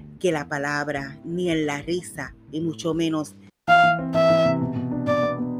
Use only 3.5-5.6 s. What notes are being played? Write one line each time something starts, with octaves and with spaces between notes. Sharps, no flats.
E3 F5
E3
C4
E3 E5
E3
C3
B2
B2
D4
B2 D5
B3
B3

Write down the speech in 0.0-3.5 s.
que la palabra, ni en la risa, y mucho menos